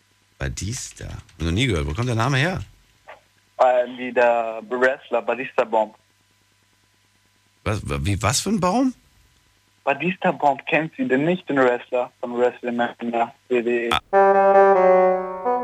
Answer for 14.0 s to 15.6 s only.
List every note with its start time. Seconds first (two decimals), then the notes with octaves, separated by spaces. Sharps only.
14.13 G3
14.34 G3
14.54 G3
14.75 F#3
15.45 B3